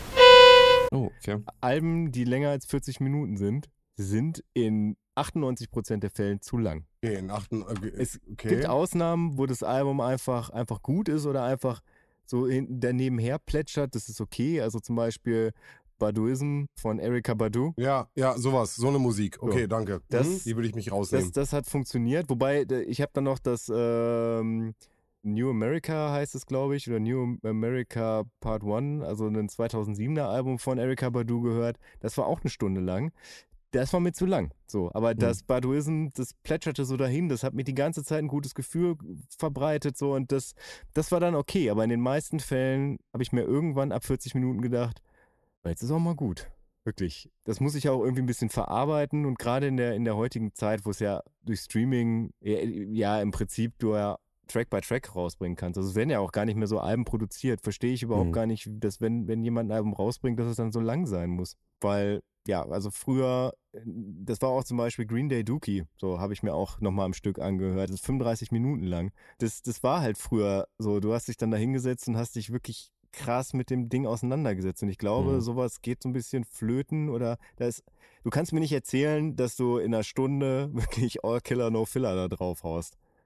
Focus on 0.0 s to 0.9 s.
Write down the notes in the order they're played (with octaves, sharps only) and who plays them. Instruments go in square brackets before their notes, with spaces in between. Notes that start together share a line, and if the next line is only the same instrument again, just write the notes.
[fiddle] B4 C5